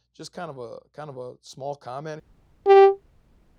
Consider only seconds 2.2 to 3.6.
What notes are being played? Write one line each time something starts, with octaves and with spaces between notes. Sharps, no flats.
G4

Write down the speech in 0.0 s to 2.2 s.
Just kind of a kind of a small comment